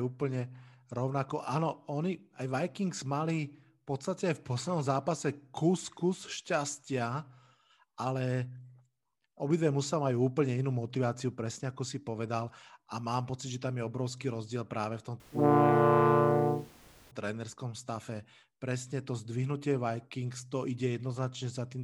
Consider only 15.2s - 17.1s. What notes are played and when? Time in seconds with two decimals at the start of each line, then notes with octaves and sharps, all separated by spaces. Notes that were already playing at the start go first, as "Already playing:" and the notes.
15.35 A#2 D3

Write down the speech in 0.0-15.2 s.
úplně rovnako. Ano, oni, aj Vikings mali podstate v poslednom zápase kus, kus šťastia, ale obidve musia majú úplne inú motiváciu, presne ako si povedal a mám pocit, že tam je obrovský rozdiel práve v tom